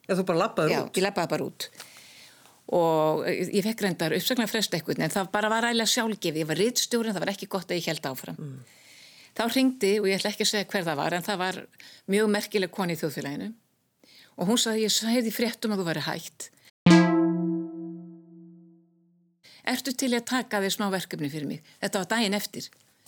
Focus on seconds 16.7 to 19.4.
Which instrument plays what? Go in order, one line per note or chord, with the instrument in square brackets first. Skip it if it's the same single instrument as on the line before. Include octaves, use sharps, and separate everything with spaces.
[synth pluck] F3 E4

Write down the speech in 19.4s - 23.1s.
Ertu til að taka þér smá verkefni fyrir mig? Þetta var daginn eftir.